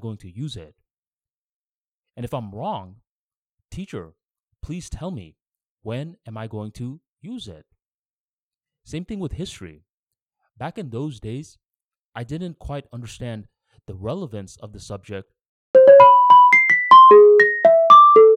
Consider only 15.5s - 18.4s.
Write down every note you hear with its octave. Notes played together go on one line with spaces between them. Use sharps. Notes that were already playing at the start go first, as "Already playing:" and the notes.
C5
C#5
B5
B5
C7
B6
C6
G#4
A#6
E5
D6
A4